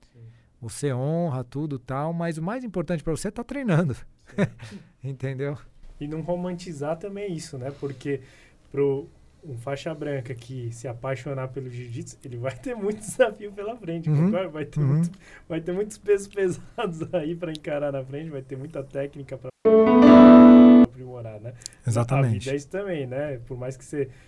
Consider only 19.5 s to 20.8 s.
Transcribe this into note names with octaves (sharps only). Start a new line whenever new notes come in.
A3
B3
D4
B3 E4